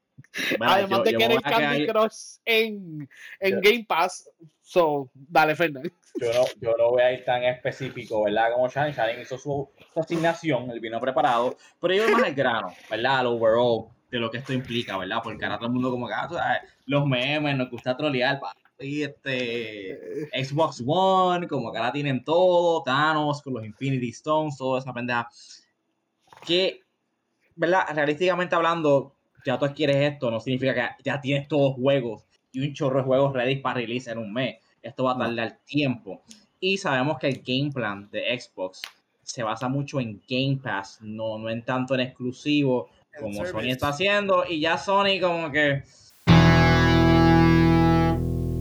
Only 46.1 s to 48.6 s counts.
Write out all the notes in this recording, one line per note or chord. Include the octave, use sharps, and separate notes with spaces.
E1 E3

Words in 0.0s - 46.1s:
Mira, Además de que eres Candy Crush en, en Game Pass. So, dale, Fernando. Yo no, yo no voy a ir tan específico, ¿verdad? Como Shane. Shane hizo su, su asignación, él vino preparado, pero yo más al grano, ¿verdad? Al overall de lo que esto implica, ¿verdad? Porque ahora todo el mundo como que, ah, sabes, los memes, nos gusta trolear, y este Xbox One, como que ahora tienen todo, Thanos con los Infinity Stones, toda esa pendeja. Que, ¿verdad? Realísticamente hablando, ya tú adquieres esto, no significa que ya tienes todos los juegos y un chorro de juegos ready para release en un mes. Esto va a tardar tiempo. Y sabemos que el game plan de Xbox se basa mucho en Game Pass, no, no en tanto en exclusivo, como Sony está haciendo, y ya Sony como que